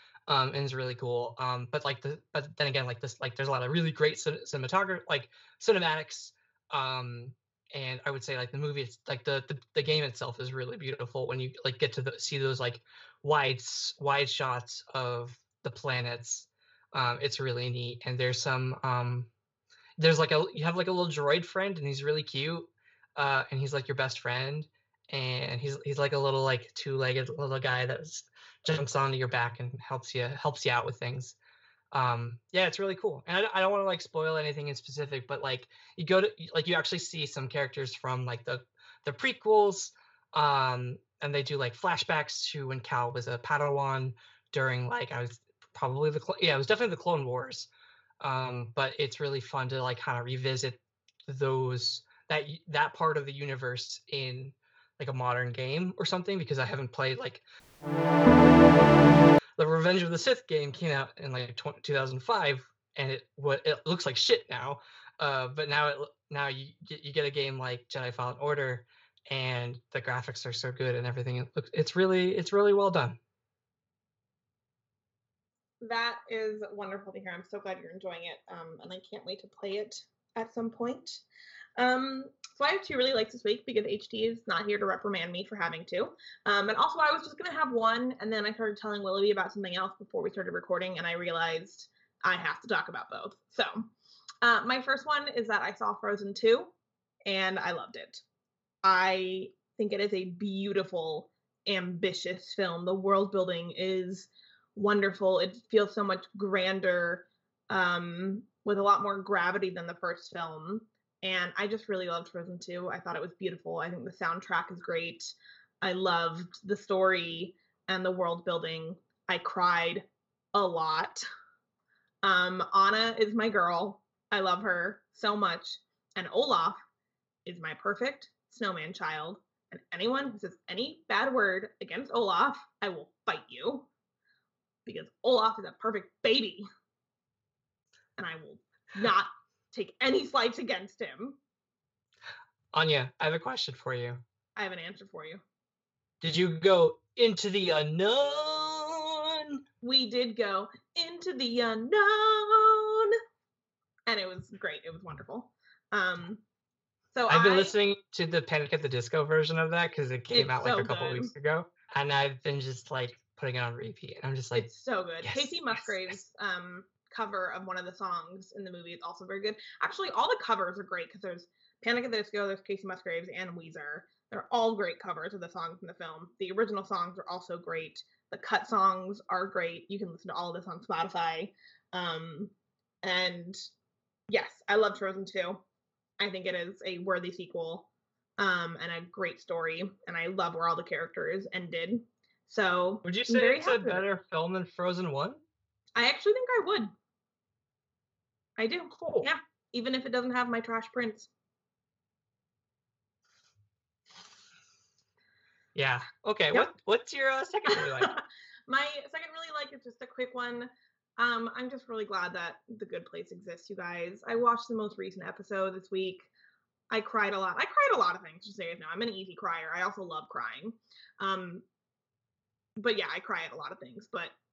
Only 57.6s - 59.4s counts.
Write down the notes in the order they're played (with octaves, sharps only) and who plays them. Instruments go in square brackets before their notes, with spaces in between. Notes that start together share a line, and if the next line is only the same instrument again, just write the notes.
[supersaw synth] D3 E3 D4
[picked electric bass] E2 B3
D2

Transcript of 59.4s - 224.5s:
the Revenge of the Sith game came out in like 2005 and it what it looks like shit now. Uh, but now it now you you get a game like Jedi Fallen Order and the graphics are so good and everything. It looks it's really it's really well done. That is wonderful to hear. I'm so glad you're enjoying it, um, and I can't wait to play it at some point. Um, so I have two really likes this week because HT is not here to reprimand me for having two. Um, and also I was just gonna have one, and then I started telling Willoughby about something else before we started recording, and I realized I have to talk about both. So uh, my first one is that I saw Frozen 2 and I loved it. I think it is a beautiful ambitious film. The world building is wonderful. It feels so much grander, um, with a lot more gravity than the first film. And I just really loved Frozen 2. I thought it was beautiful. I think the soundtrack is great. I loved the story and the world building. I cried a lot. Um, Anna is my girl. I love her so much. And Olaf is my perfect snowman child. And anyone who says any bad word against Olaf, I will fight you. Because Olaf is a perfect baby. And I will not take any slights against him. Anya, I have a question for you. I have an answer for you. Did you go into the unknown? We did go into the unknown. And it was great. It was wonderful. Um so I've been I- listening to the Panic at the Disco version of that because it came out like so a couple good. weeks ago, and I've been just like putting it on repeat. And I'm just like, it's so good. yes, Kacey yes, Musgraves' um cover of one of the songs in the movie is also very good. Actually, all the covers are great because there's Panic at the Disco, there's Kacey Musgraves and Weezer. They're all great covers of the songs in the film. The original songs are also great. The cut songs are great. You can listen to all of this on Spotify. Um, and yes, I love Frozen 2. I think it is a worthy sequel um, and a great story. And I love where all the characters ended. So would you say it's a happy it. better film than Frozen One? I actually think I would. I do. Cool. Yeah. Even if it doesn't have my trash prints. Yeah. Okay. Yep. What What's your uh, second really like? my second really like is just a quick one. Um, I'm just really glad that The Good Place exists, you guys. I watched the most recent episode this week. I cried a lot. I cried a lot of things, just so you know. I'm an easy crier. I also love crying. Um, but yeah, I cry at a lot of things, but